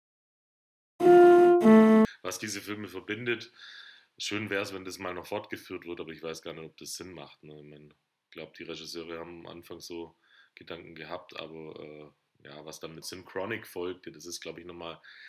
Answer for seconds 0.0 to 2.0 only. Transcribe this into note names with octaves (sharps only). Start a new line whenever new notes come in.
F4
A3